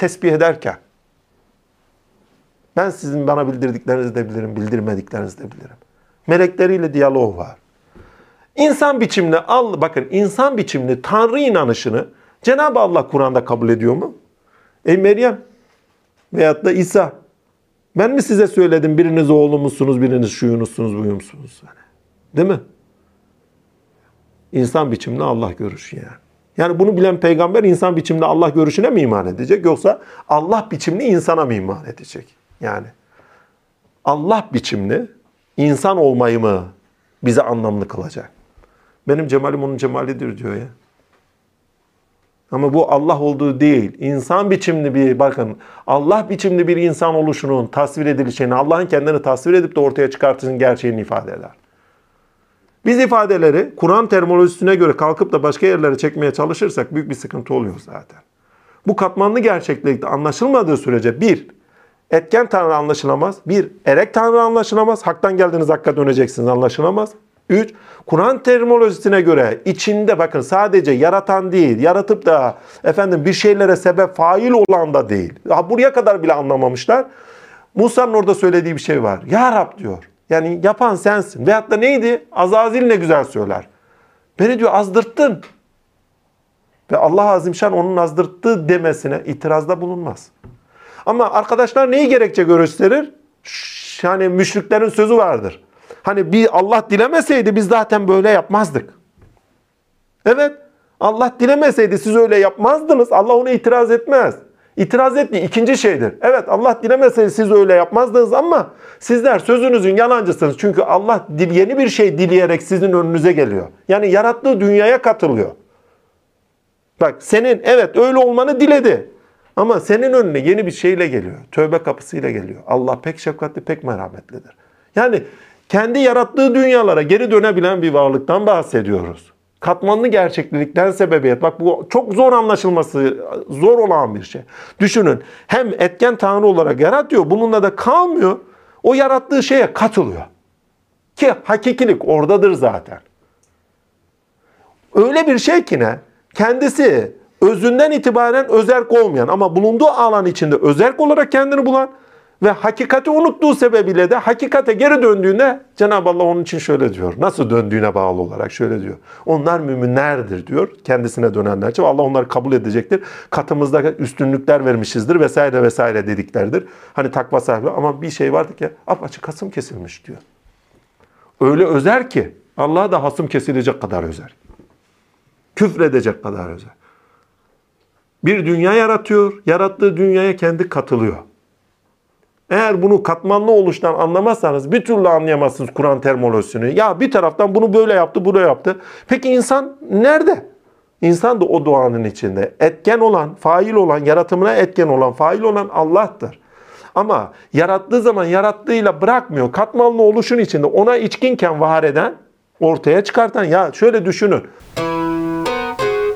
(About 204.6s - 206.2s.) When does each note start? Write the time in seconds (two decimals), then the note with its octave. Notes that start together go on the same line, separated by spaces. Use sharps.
204.77 E3 E4
205.45 B3 A#4 C5
205.79 F#4 G#4 C5